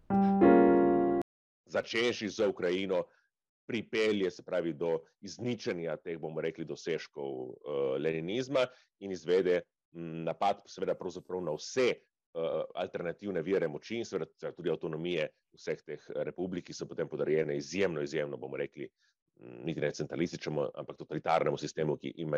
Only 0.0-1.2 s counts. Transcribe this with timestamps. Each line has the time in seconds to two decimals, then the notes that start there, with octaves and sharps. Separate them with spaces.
0.10 G3
0.41 A#3 C#4 F4 G#4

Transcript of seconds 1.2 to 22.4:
začeši z Ukrajino pripelje, se pravi, do izničenja teh, bomo rekli, dosežkov uh, leninizma in izvede m, napad, seveda, pravzaprav na vse. Alternativne vire moči in seveda tudi avtonomije vseh teh republik, ki so potem podarjene izjemno, izjemno, bomo rekli, niti ne centralističnemu, ampak totalitarnemu sistemu, ki